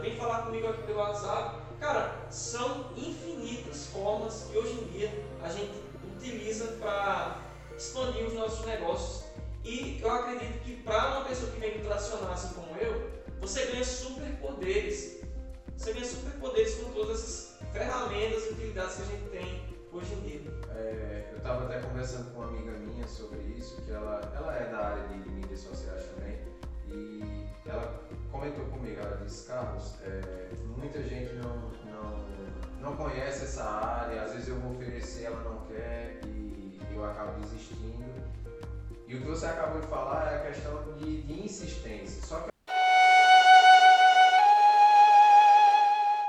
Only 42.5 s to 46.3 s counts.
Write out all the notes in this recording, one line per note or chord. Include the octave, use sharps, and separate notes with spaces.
F#5
G#5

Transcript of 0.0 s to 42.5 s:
Vem falar comigo aqui pelo WhatsApp. Cara, são infinitas formas que hoje em dia a gente utiliza para expandir os nossos negócios. E eu acredito que para uma pessoa que vem tracionar assim como eu, você ganha superpoderes. Ganha superpoderes com todas essas ferramentas e utilidades que a gente tem hoje em dia. É, eu estava até conversando com uma amiga minha sobre isso, que ela, ela é da área de mídias sociais também, e ela comentou comigo, ela disse, Carlos, é, muita gente não, não, não conhece essa área, às vezes eu vou oferecer, ela não quer e eu acabo desistindo. E o que você acabou de falar é a questão de, de insistência, só que